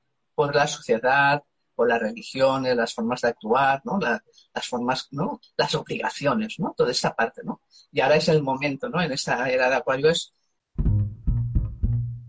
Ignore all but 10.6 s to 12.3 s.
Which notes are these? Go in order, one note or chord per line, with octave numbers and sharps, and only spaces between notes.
F#2
G#2
A#2
G#2
A#2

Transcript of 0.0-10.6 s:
por la sociedad, las religiones, las formas de actuar, ¿no? las formas, ¿no? Las obligaciones, ¿no? Toda esa parte, ¿no? Y ahora es el momento, ¿no? En esa era de Acuario es,